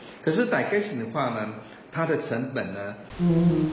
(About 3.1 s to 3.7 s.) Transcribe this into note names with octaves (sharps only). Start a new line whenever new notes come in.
F3
E3
F3
D#3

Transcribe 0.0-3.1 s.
可是打开型的话呢，它的成本呢